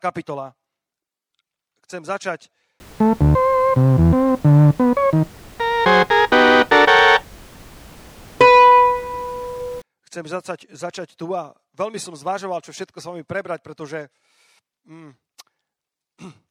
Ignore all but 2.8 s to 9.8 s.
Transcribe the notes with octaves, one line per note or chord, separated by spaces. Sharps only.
A3
D2
C5
C3
E2
C4
D3
B3
C#5
D#3
A#4
F#3 G#4 C5
G#4 A#4
B3 D#4 F#4 G4
D4 F#4 A4 A#4
A4 A#4 C#5 F#5 G5
B4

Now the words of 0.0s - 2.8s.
kapitola. Chcem začať